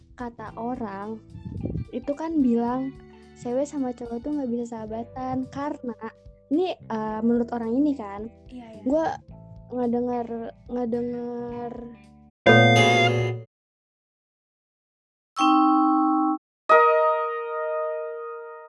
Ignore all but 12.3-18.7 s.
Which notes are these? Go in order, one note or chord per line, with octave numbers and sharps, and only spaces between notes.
A#2 A3 B3 A4 C#5 F5
A#1 B2 G#4
C4 D#4 G5 C#6 E6
A#4 D#5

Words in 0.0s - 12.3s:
kata orang itu kan bilang cewek sama cowok tuh nggak bisa sahabatan karena ini uh, menurut orang ini kan iya ya gue ngedenger ngedenger